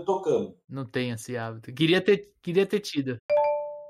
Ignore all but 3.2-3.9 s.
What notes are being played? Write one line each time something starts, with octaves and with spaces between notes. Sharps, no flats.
D5
A5
D5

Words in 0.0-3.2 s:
tocando. Não tem esse hábito. Queria ter, queria ter tido.